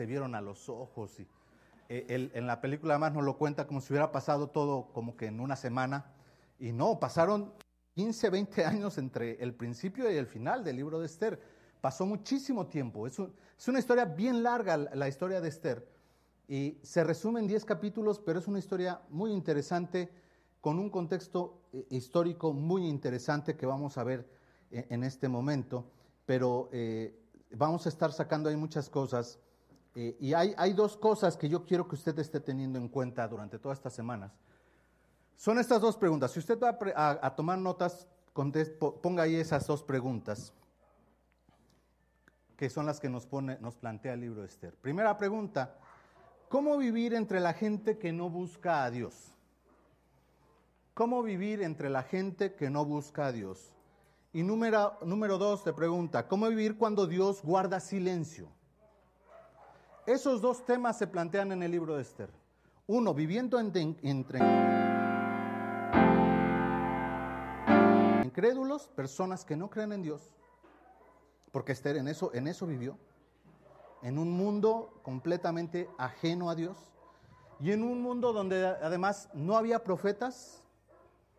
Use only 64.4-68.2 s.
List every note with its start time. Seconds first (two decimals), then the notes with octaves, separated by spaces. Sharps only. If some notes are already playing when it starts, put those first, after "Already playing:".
Already playing: A2 G3 C4 F4
65.93 C2 C3 F3 A3 C4
67.67 A2 G3 D4 F4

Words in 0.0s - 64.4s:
vieron a los ojos, y, eh, en la película además nos lo cuenta como si hubiera pasado todo como que en una semana, y no, pasaron 15, 20 años entre el principio y el final del libro de Esther pasó muchísimo tiempo. Es, es, una historia bien larga la historia de Esther y se resume en 10 capítulos, pero es una historia muy interesante con un contexto histórico muy interesante que vamos a ver en, en este momento, pero eh, vamos a estar sacando ahí muchas cosas. Eh, y hay, hay, dos cosas que yo quiero que usted esté teniendo en cuenta durante todas estas semanas. Son estas dos preguntas. Si usted va a, a tomar notas, ponga ahí esas dos preguntas que son las que nos, pone, nos plantea el libro de Esther. Primera pregunta, ¿cómo vivir entre la gente que no busca a Dios? ¿Cómo vivir entre la gente que no busca a Dios? Y número, número dos te pregunta, ¿cómo vivir cuando Dios guarda silencio? Esos dos temas se plantean en el libro de Esther. Uno, viviendo entre,